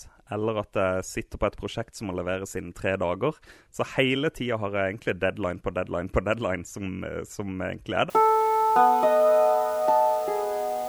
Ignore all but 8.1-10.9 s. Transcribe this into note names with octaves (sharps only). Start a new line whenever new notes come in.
A4
B3
D#5
A5
G#4